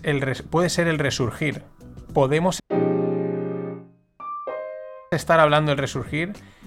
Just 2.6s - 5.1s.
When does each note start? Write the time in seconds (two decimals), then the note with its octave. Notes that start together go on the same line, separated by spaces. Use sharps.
2.70 B2 F3 G#3 C#4 D#4 G4
4.20 D6
4.47 C5 D#5 C6